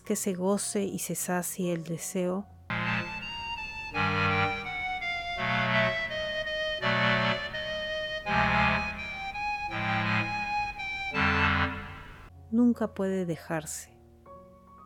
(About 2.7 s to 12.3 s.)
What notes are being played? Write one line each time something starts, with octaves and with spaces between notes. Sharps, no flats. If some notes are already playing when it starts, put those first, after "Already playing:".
Already playing: A#2 F3 G#3
A5
A#5
A5
G2 D#3 G3 G#5
G5
F#5
F5
B2 F#3 A3
E5
D#5
D#5
B2 F#3 A3 D5
D#5
D2 C3 F3 G#3 G#5
G5
G#5
A2 F3 G#3 G5
G#5
G5
F2 D3 G3 A5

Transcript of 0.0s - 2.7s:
que se goce y se sacie el deseo,